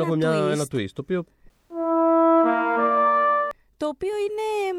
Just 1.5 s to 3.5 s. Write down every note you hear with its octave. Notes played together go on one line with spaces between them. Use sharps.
E4
A#3
D5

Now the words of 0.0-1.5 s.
ένα, έχουμε μια, twist, ένα twist, το οποίο